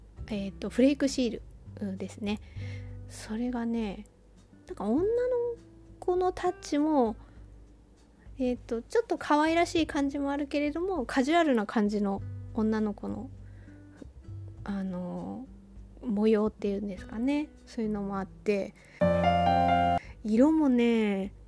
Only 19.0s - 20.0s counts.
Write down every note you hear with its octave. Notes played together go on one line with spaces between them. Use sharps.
F2 D5
F5
C4 G5
F5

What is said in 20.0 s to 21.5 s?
色もね